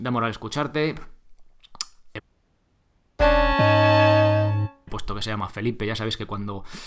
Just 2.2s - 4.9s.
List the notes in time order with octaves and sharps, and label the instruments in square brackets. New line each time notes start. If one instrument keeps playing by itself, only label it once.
[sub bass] E1 [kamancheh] C#4 A5 [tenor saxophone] D4
[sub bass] G#2 [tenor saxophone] D#4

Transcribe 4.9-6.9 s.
puesto que se llama Felipe, ya sabéis que cuando